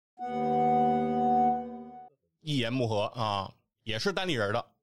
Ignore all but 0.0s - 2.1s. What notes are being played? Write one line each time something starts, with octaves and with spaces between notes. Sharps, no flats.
D#2 B3 F#5